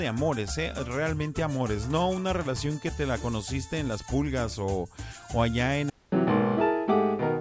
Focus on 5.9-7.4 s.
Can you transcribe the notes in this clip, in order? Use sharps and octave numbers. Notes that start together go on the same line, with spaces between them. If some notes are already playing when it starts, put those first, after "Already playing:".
C3 E3 F#3
B1 G#2 A#3 C6
E4 G#4 A#4 A5
G#2 A3 G4 G#4 F#5 D6
B2 D#3 A#4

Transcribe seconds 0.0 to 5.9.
de amores, ¿eh? realmente amores, no una relación que te la conociste en las pulgas o, o allá en